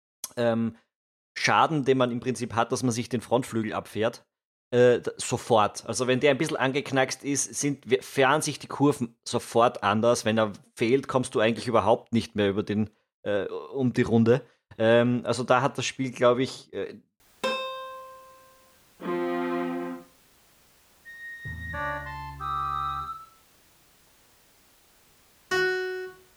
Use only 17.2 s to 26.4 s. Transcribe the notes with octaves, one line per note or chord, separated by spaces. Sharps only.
C5
F3 C4
A#6
E2 A2 C3
C#2 D4 C#5 D5
A5 C6
G4 D#6 E6
F#4